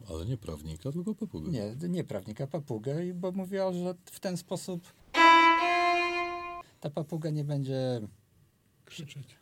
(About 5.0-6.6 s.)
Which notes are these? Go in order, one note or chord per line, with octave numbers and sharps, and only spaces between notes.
E4
F4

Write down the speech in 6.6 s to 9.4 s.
ta papuga nie będzie Krzyczeć.